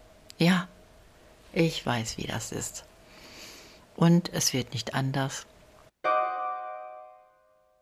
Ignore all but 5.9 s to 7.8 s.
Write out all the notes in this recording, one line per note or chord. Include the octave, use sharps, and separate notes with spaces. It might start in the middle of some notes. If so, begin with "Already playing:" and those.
C5 D#5 F#5 D6